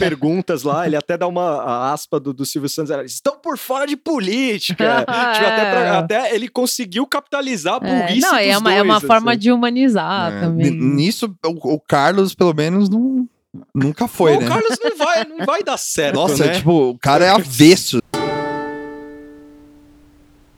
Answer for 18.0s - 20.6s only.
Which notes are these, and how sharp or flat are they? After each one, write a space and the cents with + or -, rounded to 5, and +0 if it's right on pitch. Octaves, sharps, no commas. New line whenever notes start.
D4 +0 A4 +0